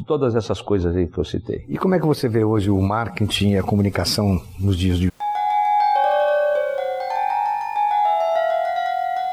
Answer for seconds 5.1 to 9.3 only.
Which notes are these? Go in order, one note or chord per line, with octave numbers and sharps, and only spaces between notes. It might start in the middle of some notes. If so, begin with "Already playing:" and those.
G#5
F#5
G#5
G#5
G5
C#5
D5
C#5
D5
C#5
C5
F#5
G5
A5
G#5
A#5
A5
A5
G#5
F#5
E5
E5
F5
F#5
F#5
F5
F#5
F#5